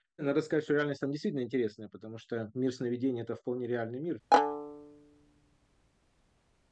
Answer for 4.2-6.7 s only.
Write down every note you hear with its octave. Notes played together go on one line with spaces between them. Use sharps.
D3 E3 G#5